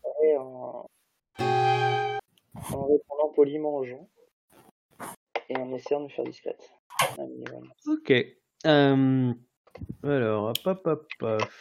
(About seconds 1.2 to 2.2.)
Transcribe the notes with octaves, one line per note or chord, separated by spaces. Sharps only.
B2 F#4 G#4 G5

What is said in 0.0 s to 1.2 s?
en,